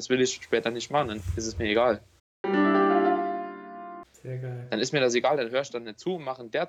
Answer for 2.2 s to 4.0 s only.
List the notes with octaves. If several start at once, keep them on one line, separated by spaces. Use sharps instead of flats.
G3
D4
E4
G4
F4
F4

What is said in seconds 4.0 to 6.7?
Sehr geil. Dann ist mir das egal, dann höre ich dann nicht zu und mache in der